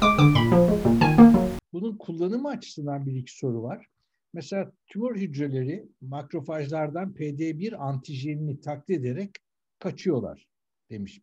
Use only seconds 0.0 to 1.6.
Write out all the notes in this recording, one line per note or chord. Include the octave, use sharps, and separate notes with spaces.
G#3 D6
D3 D6
A#2 B5
F3
G#3
A#2
D#3 G#5
A#3
F#3